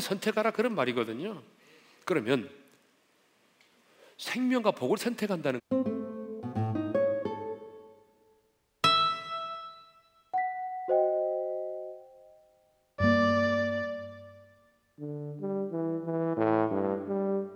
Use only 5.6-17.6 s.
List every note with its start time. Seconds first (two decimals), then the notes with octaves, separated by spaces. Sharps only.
5.71 C4
5.86 A3
6.43 B2
6.55 A2
6.75 D#4
6.95 C#5
7.25 A4
8.84 E5
10.34 F#5 B6
10.88 F#4 C5 D#5 G5
13.00 G2 A#3 D5
14.99 D3
15.40 G3
15.71 E3
16.04 E3
16.37 A2
16.71 G2
17.08 G3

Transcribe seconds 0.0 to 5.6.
선택하라 그런 말이거든요. 그러면 생명과 복을 선택한다는